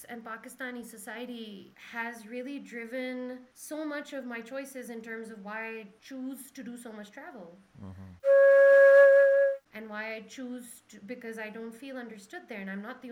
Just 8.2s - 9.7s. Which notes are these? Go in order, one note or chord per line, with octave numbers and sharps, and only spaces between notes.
C#5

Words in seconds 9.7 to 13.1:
and why I choose to, because I don't feel understood there, and I'm not the